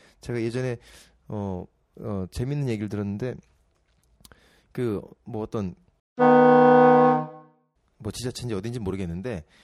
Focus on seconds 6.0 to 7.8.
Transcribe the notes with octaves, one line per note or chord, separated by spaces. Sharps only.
D#3 B3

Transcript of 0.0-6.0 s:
제가 예전에 어, 어 재밌는 얘기를 들었는데 그 뭐 어떤